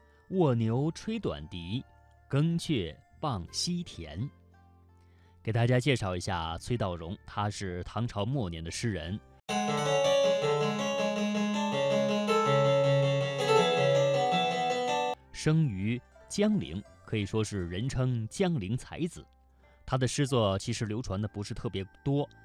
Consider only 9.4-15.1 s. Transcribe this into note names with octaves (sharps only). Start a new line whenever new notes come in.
G#3 F#5
D3
F#5
C#4
C#4 D5
G#3
D3
G#3
C#4
G#3
G#3
G#3
D4
C#3
G#3
G#3
G#3 A4
C#3
C#3
C#3
C#3
C#3
B3 G#4
A4
E3 G#4
C#3
D4
B3
E3
B3
B3
D4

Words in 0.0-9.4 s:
卧牛吹短笛，耕雀傍溪田。”给大家介绍一下崔道融，他是唐朝末年的诗人，